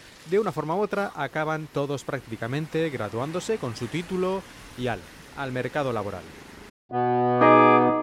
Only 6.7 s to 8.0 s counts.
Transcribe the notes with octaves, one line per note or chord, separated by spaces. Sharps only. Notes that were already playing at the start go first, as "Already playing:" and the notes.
B2 B3
D#4 G#4 D#5 D6